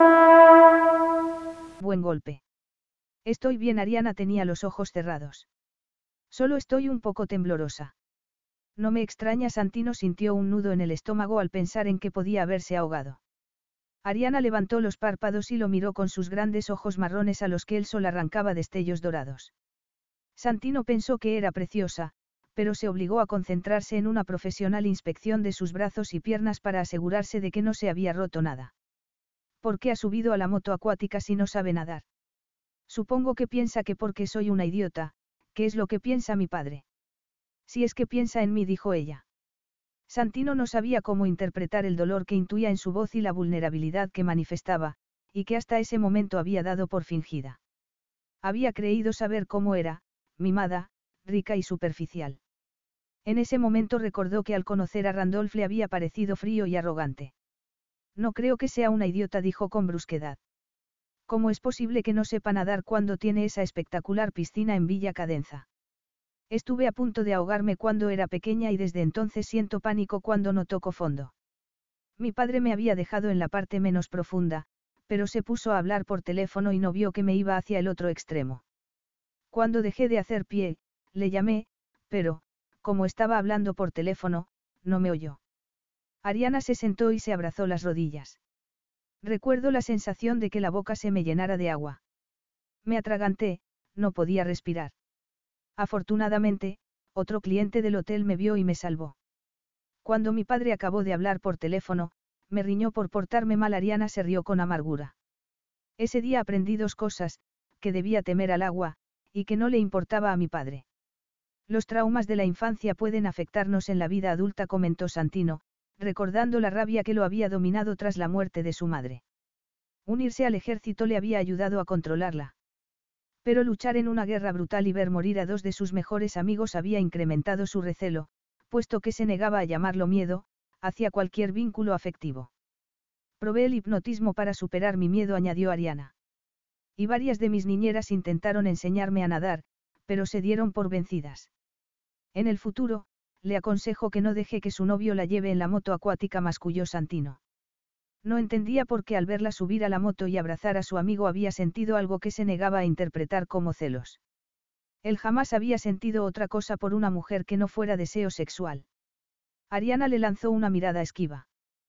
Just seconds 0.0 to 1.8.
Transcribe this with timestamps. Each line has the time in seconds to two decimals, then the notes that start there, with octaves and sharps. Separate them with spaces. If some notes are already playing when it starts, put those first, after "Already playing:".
Already playing: E4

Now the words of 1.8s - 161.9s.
buen golpe. Estoy bien, Ariana tenía los ojos cerrados. Solo estoy un poco temblorosa. No me extraña, Santino sintió un nudo en el estómago al pensar en que podía haberse ahogado. Ariana levantó los párpados y lo miró con sus grandes ojos marrones a los que el sol arrancaba destellos dorados. Santino pensó que era preciosa, pero se obligó a concentrarse en una profesional inspección de sus brazos y piernas para asegurarse de que no se había roto nada. ¿Por qué ha subido a la moto acuática si no sabe nadar? Supongo que piensa que porque soy una idiota, que es lo que piensa mi padre. Si es que piensa en mí, dijo ella. Santino no sabía cómo interpretar el dolor que intuía en su voz y la vulnerabilidad que manifestaba, y que hasta ese momento había dado por fingida. Había creído saber cómo era, mimada, rica y superficial. En ese momento recordó que al conocer a Randolph le había parecido frío y arrogante. No creo que sea una idiota, dijo con brusquedad. ¿Cómo es posible que no sepa nadar cuando tiene esa espectacular piscina en Villa Cadenza? Estuve a punto de ahogarme cuando era pequeña y desde entonces siento pánico cuando no toco fondo. Mi padre me había dejado en la parte menos profunda, pero se puso a hablar por teléfono y no vio que me iba hacia el otro extremo. Cuando dejé de hacer pie, le llamé, pero, como estaba hablando por teléfono, no me oyó. Ariana se sentó y se abrazó las rodillas. Recuerdo la sensación de que la boca se me llenara de agua. Me atraganté, no podía respirar. Afortunadamente, otro cliente del hotel me vio y me salvó. Cuando mi padre acabó de hablar por teléfono, me riñó por portarme mal. Ariana se rió con amargura. Ese día aprendí dos cosas, que debía temer al agua, y que no le importaba a mi padre. Los traumas de la infancia pueden afectarnos en la vida adulta, comentó Santino, recordando la rabia que lo había dominado tras la muerte de su madre. Unirse al ejército le había ayudado a controlarla. Pero luchar en una guerra brutal y ver morir a dos de sus mejores amigos había incrementado su recelo, puesto que se negaba a llamarlo miedo, hacia cualquier vínculo afectivo. Probé el hipnotismo para superar mi miedo, añadió Ariana. Y varias de mis niñeras intentaron enseñarme a nadar, pero se dieron por vencidas. En el futuro, le aconsejo que no deje que su novio la lleve en la moto acuática, masculló Santino. No entendía por qué al verla subir a la moto y abrazar a su amigo había sentido algo que se negaba a interpretar como celos. Él jamás había sentido otra cosa por una mujer que no fuera deseo sexual. Ariana le lanzó una mirada esquiva.